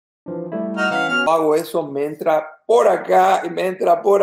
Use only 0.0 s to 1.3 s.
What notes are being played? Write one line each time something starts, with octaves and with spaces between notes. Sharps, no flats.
E3 F3 D4
G3 A3 E4
D#4 F#4 F6
E3 C#4 F5 F#5 B6
B3 C#4 F#4 F6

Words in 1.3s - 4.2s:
hago eso me entra por acá y me entra por